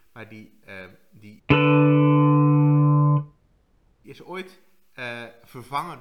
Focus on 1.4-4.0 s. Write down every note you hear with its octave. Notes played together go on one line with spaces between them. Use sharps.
D3 A4 B4